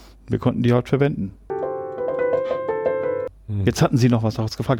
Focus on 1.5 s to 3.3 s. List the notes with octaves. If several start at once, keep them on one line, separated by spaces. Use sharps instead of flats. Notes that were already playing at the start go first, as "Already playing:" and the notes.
Already playing: F#4 G4 A4
C5
B4
C5
B4
C5
C5
A4
C5
B4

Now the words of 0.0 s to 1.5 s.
Wir konnten die halt verwenden.